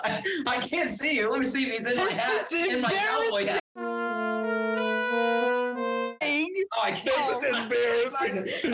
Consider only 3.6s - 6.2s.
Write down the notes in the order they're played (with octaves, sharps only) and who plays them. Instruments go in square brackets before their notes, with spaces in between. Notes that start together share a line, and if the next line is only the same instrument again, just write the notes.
[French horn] A#3 [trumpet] F4
[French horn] A3
[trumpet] A#4
B4
[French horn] A#3
B3
[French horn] A#3 [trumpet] C5